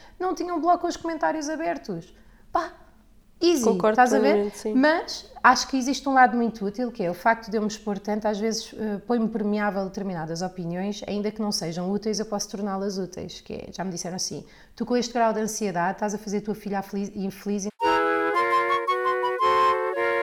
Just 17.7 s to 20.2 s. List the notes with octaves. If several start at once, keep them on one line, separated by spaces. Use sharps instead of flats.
E4 G#4 B4 A#5
F4 A#4 C#5 C6
C6
C#6
F#4 B4 C#6
C6
B5
F#4 A4 C5 C6
F4 A#4 C#5